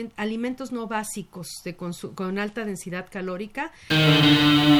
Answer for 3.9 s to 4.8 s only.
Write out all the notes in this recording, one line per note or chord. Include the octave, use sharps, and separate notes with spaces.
D#3
D3
D3